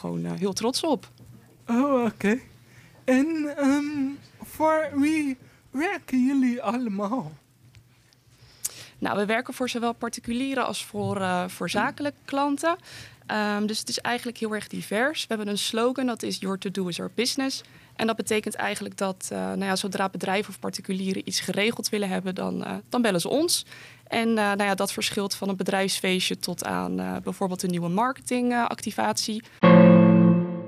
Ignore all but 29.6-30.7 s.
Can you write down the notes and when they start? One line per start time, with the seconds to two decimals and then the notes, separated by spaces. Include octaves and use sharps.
29.63 A2 F3 C5 C#5